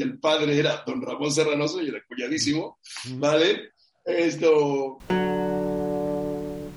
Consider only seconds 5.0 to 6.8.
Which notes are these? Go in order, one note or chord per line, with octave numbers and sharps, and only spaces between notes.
D3 F#3